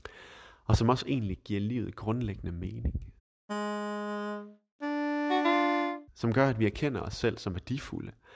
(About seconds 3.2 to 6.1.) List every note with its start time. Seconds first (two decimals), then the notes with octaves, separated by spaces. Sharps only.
3.50 G#3
4.82 D4
5.30 F#4
5.45 F4